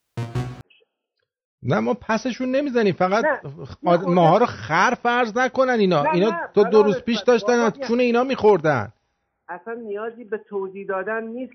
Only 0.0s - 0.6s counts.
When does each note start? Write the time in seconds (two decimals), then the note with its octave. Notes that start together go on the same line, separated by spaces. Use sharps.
0.17 A#2
0.35 B1 B2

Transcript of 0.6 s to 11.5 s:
بشه. نه ما پسشون نمی‌زنیم. فقط. آد- ماها رو خر فرض نکنن اینا. نه، اینا نه، تو دو روز پیش. داشتن از. چون اینا میخوردن. اصلا نیازی به توضیح دادن نیست